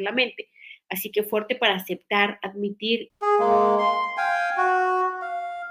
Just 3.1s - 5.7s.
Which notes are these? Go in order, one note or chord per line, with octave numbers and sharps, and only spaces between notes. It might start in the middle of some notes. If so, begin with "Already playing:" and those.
G#4
G#3 A#3
C6
F5 G5 G#5
F#4
F5